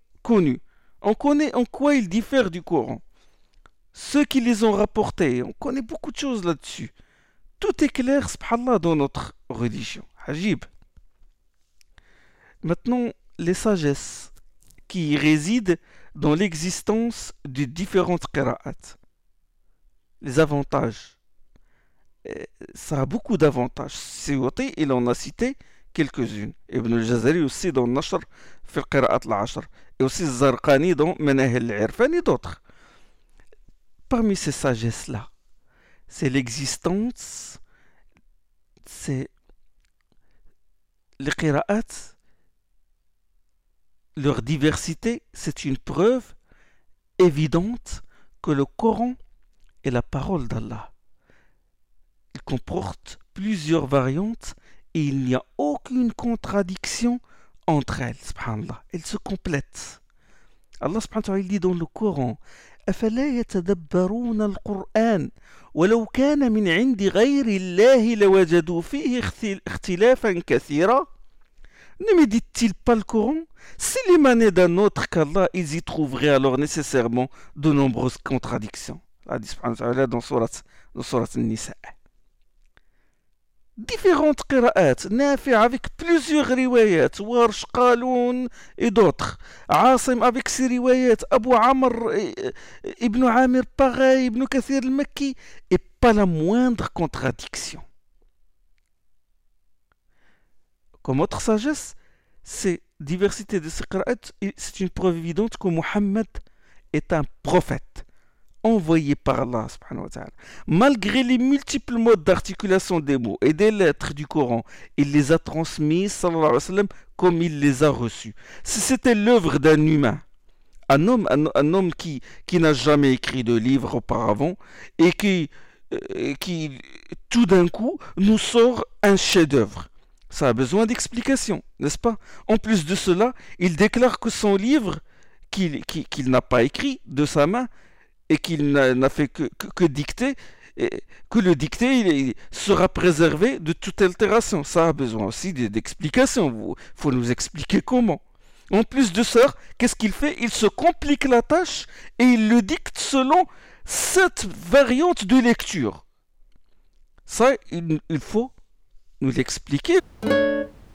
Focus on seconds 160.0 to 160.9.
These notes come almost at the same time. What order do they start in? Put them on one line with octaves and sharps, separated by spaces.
A3 D4 C#5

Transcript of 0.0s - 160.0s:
connues. On connaît en quoi ils diffèrent du Coran. Ceux qui les ont rapportés, on connaît beaucoup de choses là-dessus. Tout est clair, subhanallah, dans notre religion. Hajib. Maintenant, les sagesses qui résident dans l'existence de différentes qira'at. Les avantages. Euh, ça a beaucoup d'avantages. Siwati, il en a cité quelques-unes. Ibn al-Jazari aussi dans Nashr, fil Qira'at al-Ashr. Et aussi Zarqani dans Menah al-Irfan et d'autres. Parmi ces sagesses-là, c'est l'existence, c'est les Qira'at, leur diversité, c'est une preuve évidente que le Coran est la parole d'Allah Il comporte plusieurs variantes et il n'y a aucune contradiction entre elles. Subhanallah. Elles se complètent. Allah subhanahu wa ta'ala dit dans le Coran أفلا يتدبرون القرآن ولو كان من عند غير الله لوجدوا فيه اختلافا كثيرا Ne médite-t-il pas le Coran S'il émanait d'un autre qu'Allah, ils y trouveraient alors nécessairement de nombreuses contradictions. Allah dans Surat, dans Surat Nisa. Différentes qira'at, Nafi avec plusieurs riwayat, Warsh, Qaloun et d'autres. Asim avec ses riwayat, Abu Amr, Ibn Amir pareil, Ibn Kathir al-Makki, et pas la moindre contradiction. Comme autre sagesse, c'est diversité de ces c'est une preuve évidente que Mohammed est un prophète envoyé par Allah Malgré les multiples modes d'articulation des mots et des lettres du Coran, il les a transmis comme il les a reçus. Si c'était l'œuvre d'un humain, un homme, un, homme qui, qui n'a jamais écrit de livre auparavant et qui, euh, qui tout d'un coup nous sort un chef-d'œuvre. Ça a besoin d'explication, n'est-ce pas? En plus de cela, il déclare que son livre, qu'il n'a pas écrit de sa main, et qu'il n'a fait que, dicter, et que le dicté il, sera préservé de toute altération. Ça a besoin aussi d'explication. Il faut nous expliquer comment. En plus de ça, qu'est-ce qu'il fait? Il se complique la tâche et il le dicte selon cette variante de lecture. Ça, il faut nous l'expliquer